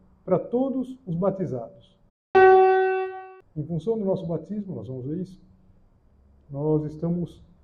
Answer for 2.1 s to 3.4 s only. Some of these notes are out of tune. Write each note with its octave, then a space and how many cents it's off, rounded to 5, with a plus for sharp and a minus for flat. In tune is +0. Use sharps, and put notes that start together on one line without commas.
F#4 +35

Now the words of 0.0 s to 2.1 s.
para todos os batizados.